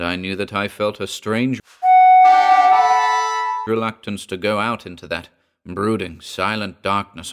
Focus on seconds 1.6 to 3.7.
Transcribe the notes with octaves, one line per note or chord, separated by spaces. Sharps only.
F#5
D4 G4
A4 A5 B5